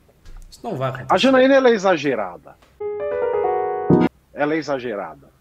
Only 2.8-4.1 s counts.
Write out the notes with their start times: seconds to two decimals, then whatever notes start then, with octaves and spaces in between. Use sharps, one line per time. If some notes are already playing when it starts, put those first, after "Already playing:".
Already playing: G#4
3.00 D5
3.11 B4
3.22 A#4
3.33 G#4
3.44 F#4
3.90 F3 B3 D#4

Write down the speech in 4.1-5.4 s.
Ela é exagerada.